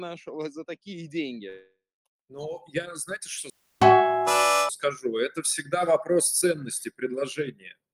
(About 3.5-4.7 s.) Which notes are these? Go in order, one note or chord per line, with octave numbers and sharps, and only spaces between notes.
F#4 E5 G#5 C6
D4 B4 E6